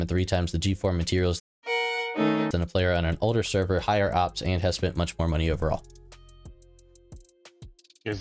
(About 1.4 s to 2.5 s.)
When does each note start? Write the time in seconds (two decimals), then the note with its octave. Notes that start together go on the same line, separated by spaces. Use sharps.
1.65 A#4 F#5
2.16 D#3 A3 C#4 D#4